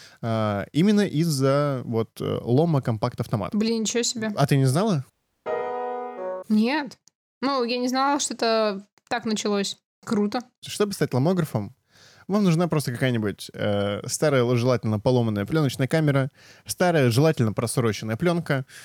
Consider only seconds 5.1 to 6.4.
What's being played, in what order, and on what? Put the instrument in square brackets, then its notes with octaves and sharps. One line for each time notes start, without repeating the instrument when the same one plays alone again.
[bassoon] B3 [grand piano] G#4 A#4 D#5
[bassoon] F#3